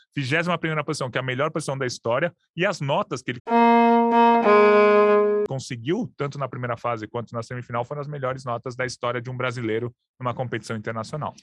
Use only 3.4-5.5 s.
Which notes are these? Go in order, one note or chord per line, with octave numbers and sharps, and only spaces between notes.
A#3
A#3
G#3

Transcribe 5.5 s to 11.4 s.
conseguiu, tanto na primeira fase quanto na semifinal, foram as melhores notas da história de um brasileiro numa competição internacional.